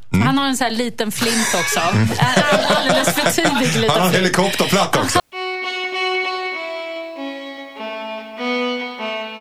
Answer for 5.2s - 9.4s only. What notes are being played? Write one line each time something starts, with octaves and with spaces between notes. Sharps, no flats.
F#4
F#4
F#4
F#4
E4
C#4
A3
B3
A3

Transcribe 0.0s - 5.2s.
Mm. Han har en sån här liten flint också. All- Alldeles för tidig liten Han har en helikopterplatta också.